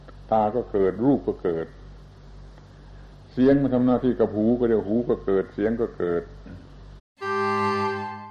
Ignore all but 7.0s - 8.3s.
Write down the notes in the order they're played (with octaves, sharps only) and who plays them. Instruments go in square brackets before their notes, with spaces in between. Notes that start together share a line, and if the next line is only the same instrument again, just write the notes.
[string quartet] G#2 A5 C6 [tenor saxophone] G4